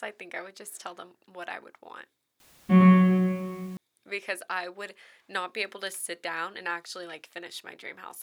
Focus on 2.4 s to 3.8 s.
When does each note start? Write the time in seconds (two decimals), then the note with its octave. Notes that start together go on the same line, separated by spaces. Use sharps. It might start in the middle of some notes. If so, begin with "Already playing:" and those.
2.69 F#3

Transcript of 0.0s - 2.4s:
I think I would just tell them what I would want.